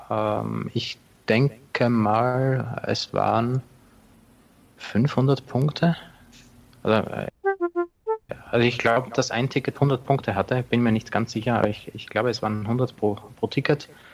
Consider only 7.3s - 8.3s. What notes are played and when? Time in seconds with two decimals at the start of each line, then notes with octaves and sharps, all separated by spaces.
7.44 G4
7.60 F4
7.75 F4
8.07 A4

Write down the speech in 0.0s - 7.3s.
Ähm, ich denke mal, es waren 500 Punkte. Also,